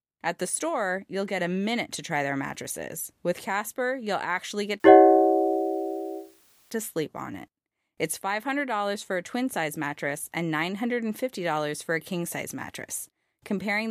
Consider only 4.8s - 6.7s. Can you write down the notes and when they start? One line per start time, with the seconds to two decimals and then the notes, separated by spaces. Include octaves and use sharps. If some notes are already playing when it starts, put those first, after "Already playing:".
4.84 E4 G4 C#5 D#5 F#5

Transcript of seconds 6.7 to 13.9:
to sleep on it. It's $500 for a twin size mattress and $950 for a king size mattress. Comparing